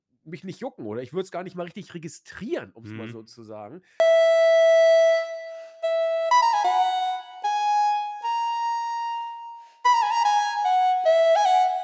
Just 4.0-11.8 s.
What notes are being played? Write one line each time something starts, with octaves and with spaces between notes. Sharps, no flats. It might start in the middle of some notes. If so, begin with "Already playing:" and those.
Already playing: E5
E5
B5
A#5
G#5
F#5
G#5
A#5
B5
A#5
G#5
A#5
G#5
F#5
E5
G#5
F#5